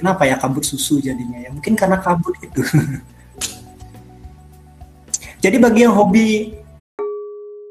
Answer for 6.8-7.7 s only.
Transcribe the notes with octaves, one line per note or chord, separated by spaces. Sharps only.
G#4